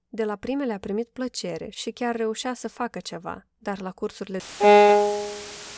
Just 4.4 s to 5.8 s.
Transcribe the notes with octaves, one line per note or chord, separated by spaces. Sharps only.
G#3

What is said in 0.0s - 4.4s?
De la primele a primit plăcere și chiar reușea să facă ceva, dar la cursurile